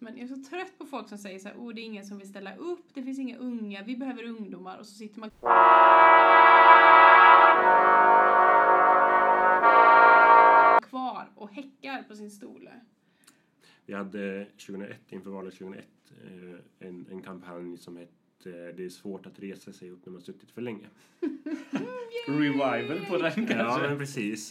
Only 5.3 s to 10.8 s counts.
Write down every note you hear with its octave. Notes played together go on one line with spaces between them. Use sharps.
A#2 F#3 C#4 E4
G#1 G#2 F#3 A#3
A#1 G#2 F#3 A#3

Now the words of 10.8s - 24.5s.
kvar och häckar på sin stol. Vi hade 2001, inför valet 2001, eh, en, en kampanj som hette Det är svårt att resa sig upp när man suttit för länge. Revival på den kanske? Ja, men precis.